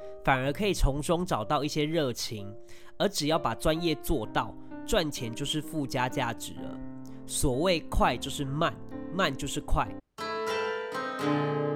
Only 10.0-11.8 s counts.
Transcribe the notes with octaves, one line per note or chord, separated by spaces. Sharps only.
A3 E4
A#4 B4 F5 G5 A5
C4 D#4
A#2 D3 G#3